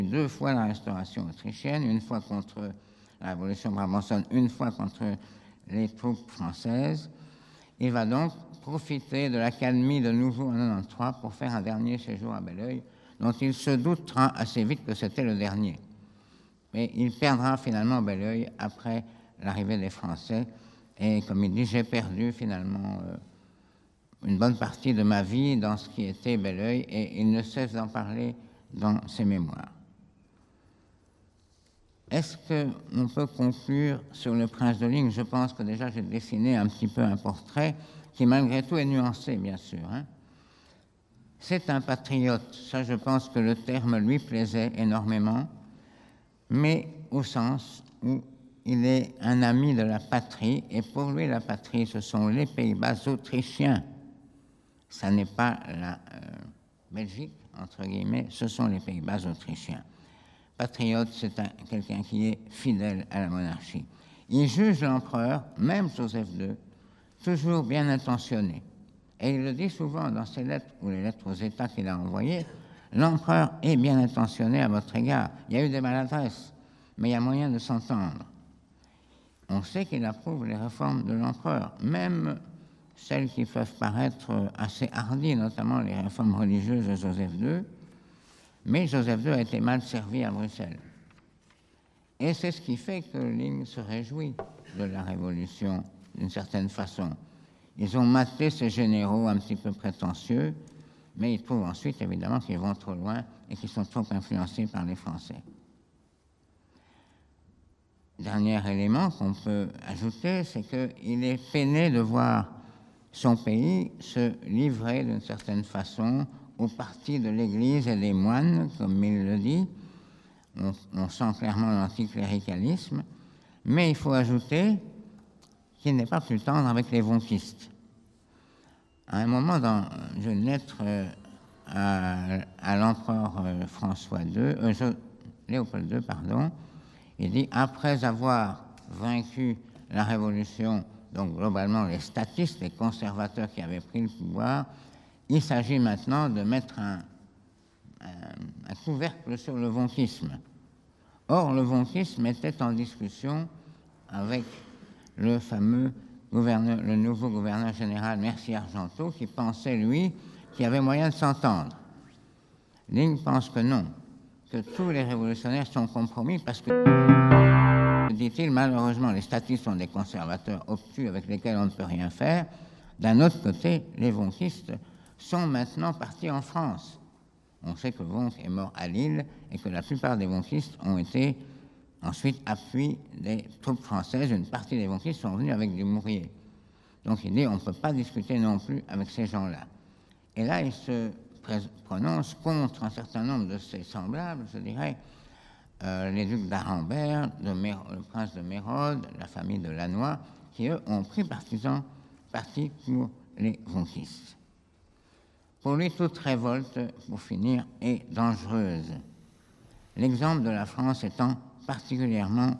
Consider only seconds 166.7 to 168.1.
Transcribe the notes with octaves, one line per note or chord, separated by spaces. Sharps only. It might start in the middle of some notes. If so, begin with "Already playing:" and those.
Already playing: B3
C3
C3
C2